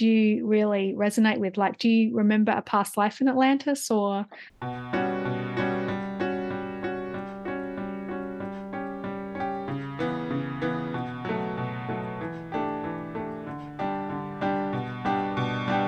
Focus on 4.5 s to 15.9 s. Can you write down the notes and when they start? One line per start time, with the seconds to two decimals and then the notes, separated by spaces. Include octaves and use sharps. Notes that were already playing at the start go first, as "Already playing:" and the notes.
4.62 B2
4.93 G3 C#4 F#4
5.25 B2
5.57 G3 C#4 F#4
5.88 G3
6.20 C#4 F#4
6.51 G3
6.83 C#4 F#4
7.14 G3
7.45 C#4 F#4
7.78 G3
8.09 C#4 F#4
8.40 G3
8.73 C#4 G4
9.04 G3
9.35 C#4
9.40 G4
9.68 C#3
9.99 E3 B3
10.30 C#3
10.62 E3 B3
10.94 B2
11.25 F#3 A3
11.58 B2
11.88 F#3 A3
12.21 E3
12.52 A3 D4 G4
12.84 E3
13.15 A3 D4 G4
13.47 D3
13.79 G3 D4 G4
14.09 D3
14.41 G3 D4 G4
14.73 B2
15.05 G3 D4 G4
15.37 B2
15.68 G3 D4 G4